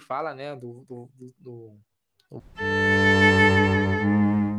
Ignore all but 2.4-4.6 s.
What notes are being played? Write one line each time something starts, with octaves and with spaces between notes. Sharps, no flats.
G2 A4
G#2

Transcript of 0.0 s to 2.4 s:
fala, né, do, do, do, do